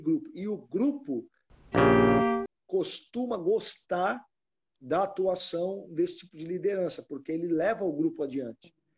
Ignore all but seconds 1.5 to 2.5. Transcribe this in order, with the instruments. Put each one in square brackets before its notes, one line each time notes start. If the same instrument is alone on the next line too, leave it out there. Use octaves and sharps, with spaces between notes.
[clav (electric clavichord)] A#1 C#3 [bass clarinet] A#3 [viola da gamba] G4